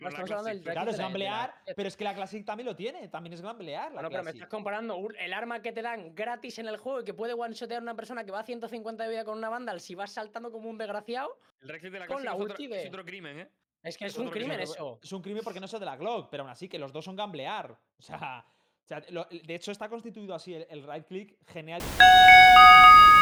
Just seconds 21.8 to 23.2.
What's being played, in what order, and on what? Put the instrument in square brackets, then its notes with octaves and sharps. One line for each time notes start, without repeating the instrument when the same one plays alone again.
[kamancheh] F#5 [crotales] G#6
[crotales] C#7
D#6
D#6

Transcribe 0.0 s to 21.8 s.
Claro, es gamblear, pero es que la Classic también lo tiene, también es gamblear. La Bueno, pero me estás comparando el arma que te dan gratis en el juego y que puede one-shotear a una persona que va a 150 de vida con una banda si vas saltando como un desgraciado. El right click de la Con Classic la es otro crimen, ¿eh? Es que es Es un crimen crimen. eso. Es un crimen porque no es de la Glock, pero aún así que los dos son gamblear. O sea, o sea, lo- de hecho está constituido así el, el right click genera